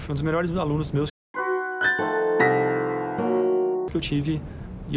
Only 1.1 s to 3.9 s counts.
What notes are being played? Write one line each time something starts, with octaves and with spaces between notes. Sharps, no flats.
F#4 B4 C6
F#6 G6 A6
D#3 F3 A3 A4
C2 A#6 B6
F#3 A#3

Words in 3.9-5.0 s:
que eu tive, e